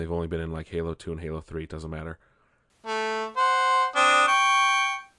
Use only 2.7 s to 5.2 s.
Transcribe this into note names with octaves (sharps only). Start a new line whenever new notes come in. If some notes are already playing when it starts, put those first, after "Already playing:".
A3
C5 F#5
C4 D4 D#6
G5 C#6